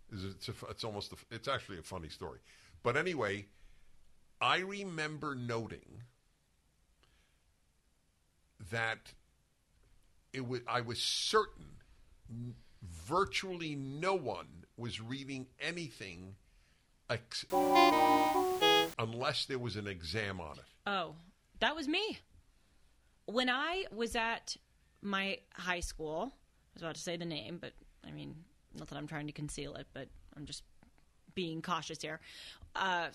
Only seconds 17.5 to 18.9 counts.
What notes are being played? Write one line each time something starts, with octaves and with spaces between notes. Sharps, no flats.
F#3 D4 G5 B5
F4
A#2 D#4
F#4
E3 G#4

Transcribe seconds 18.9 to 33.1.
unless there was an exam on it. Oh, that was me. When I was at my high school, was about to say the name, but I mean, not that I'm trying to conceal it, but I'm just being cautious here. Uh,